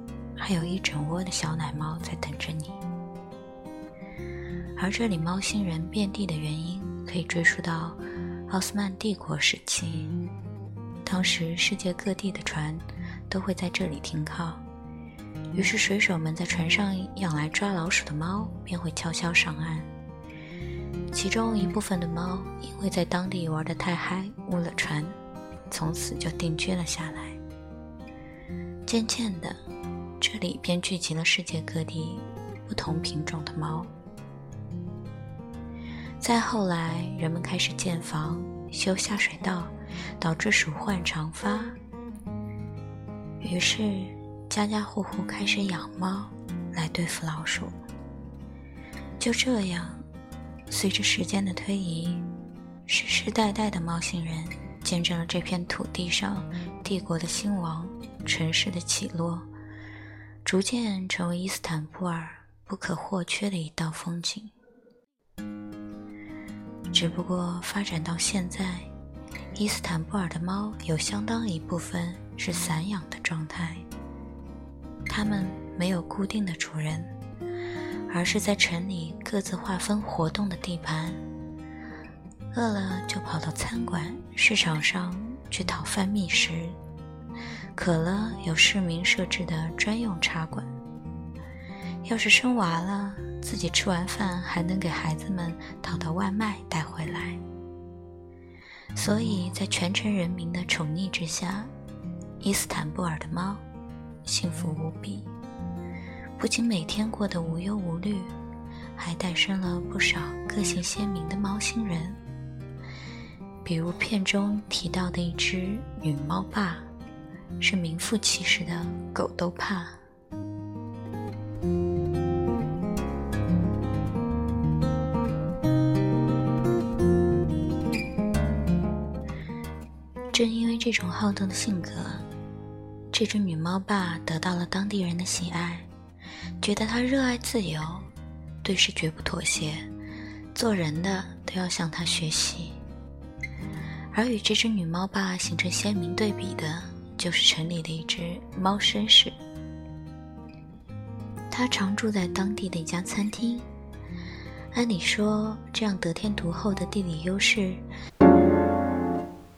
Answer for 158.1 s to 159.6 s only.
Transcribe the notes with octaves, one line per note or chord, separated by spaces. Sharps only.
F2 F#3 G#3 C#4 D4 F4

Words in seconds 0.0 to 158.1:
还有一整窝的小奶猫在等着你。而这里猫星人遍地的原因，可以追溯到奥斯曼帝国时期。当时世界各地的船都会在这里停靠，于是水手们在船上养来抓老鼠的猫便会悄悄上岸。其中一部分的猫因为在当地玩得太嗨，误了船，从此就定居了下来。渐渐的，这里便聚集了世界各地不同品种的猫。再后来，人们开始建房、修下水道，导致鼠患常发。于是，家家户户开始养猫来对付老鼠。就这样，随着时间的推移，世世代代的猫星人见证了这片土地上帝国的兴亡、城市的起落，逐渐成为伊斯坦布尔不可或缺的一道风景。只不过发展到现在，伊斯坦布尔的猫有相当一部分是散养的状态。它们没有固定的主人，而是在城里各自划分活动的地盘。饿了就跑到餐馆、市场上去讨饭觅食；渴了有市民设置的专用茶馆。要是生娃了，自己吃完饭还能给孩子们讨到外卖带回来。所以在全城人民的宠溺之下，伊斯坦布尔的猫幸福无比，不仅每天过得无忧无虑，还诞生了不少个性鲜明的猫星人。比如片中提到的一只女猫爸，是名副其实的狗都怕。正因为这种好动的性格，这只女猫爸得到了当地人的喜爱，觉得它热爱自由，对事绝不妥协，做人的都要向它学习。而与这只女猫爸形成鲜明对比的，就是城里的一只猫绅士。他常住在当地的一家餐厅。按理说，这样得天独厚的地理优势，